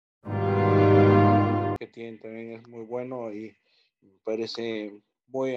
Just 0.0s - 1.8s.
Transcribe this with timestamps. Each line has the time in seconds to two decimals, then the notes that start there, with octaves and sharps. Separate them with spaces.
0.25 G#2 B2 D#3 G3 B3 F4